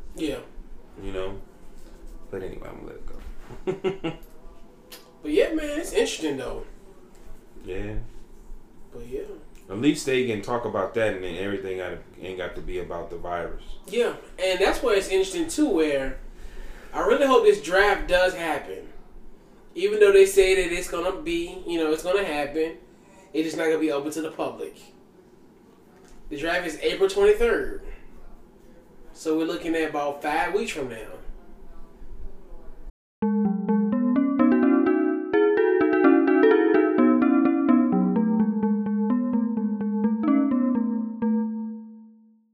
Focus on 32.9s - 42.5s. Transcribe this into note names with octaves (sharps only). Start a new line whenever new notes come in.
G#3
F#3
G#3
B3
C#4
B3 D#4
F#4
C#4 E4
D#4 F#4
E4 G#4
F#4 A4
D#4 F#4
F#4
C#4 E4
D#4 F#4
A4
E4 G#4
D#4 F#4
B3 D#4
C#4 E4
C#4 E4
B3 D#4
F#3
A3
G#3
G#3
G#3
B3
A3
G#3
G#3
A3
D#4
C#4
B3
A3
A3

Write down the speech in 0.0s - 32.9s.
Yeah. You know. But anyway, I'm gonna let it go. But yeah, man, it's interesting though. Yeah. But yeah. At least they can talk about that, and then everything ain't got to be about the virus. Yeah, and that's why it's interesting too. Where I really hope this draft does happen, even though they say that it's gonna be, you know, it's gonna happen. It is just not gonna be open to the public. The draft is April twenty third, so we're looking at about five weeks from now.